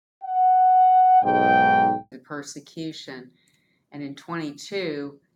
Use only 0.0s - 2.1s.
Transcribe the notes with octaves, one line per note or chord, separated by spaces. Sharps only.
F#5
B1 G#2 G5